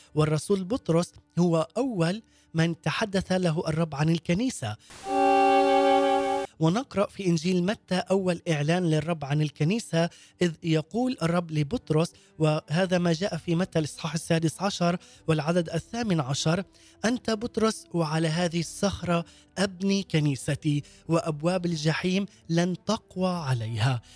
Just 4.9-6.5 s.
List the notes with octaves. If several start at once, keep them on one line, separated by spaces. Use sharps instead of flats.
C#4 G4